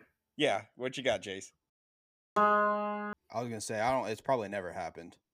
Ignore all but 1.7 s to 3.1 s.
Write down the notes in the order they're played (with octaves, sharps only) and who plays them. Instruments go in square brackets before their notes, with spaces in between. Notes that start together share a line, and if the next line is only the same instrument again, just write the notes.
[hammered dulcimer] G#3